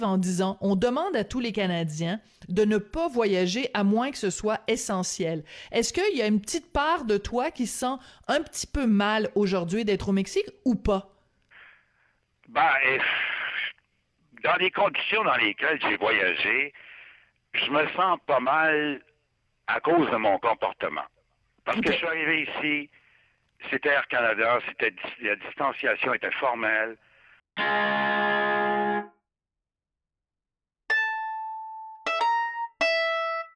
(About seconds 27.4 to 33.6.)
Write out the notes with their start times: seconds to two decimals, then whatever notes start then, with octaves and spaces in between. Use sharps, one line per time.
27.59 G#3 F4
30.90 A5
32.07 E5
32.21 A#5
32.81 E5